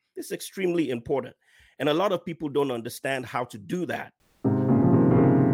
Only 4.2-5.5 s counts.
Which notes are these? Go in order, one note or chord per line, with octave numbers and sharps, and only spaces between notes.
G#2 C3
A#2 C#3
F3
C3 D#3
C#3
C3 D#3